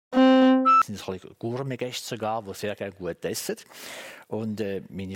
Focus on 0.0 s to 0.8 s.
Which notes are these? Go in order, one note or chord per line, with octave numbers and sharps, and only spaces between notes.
C4
E6